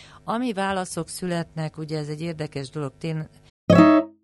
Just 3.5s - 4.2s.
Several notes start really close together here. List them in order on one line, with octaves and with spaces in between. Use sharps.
D#5 C#5 E5 D#4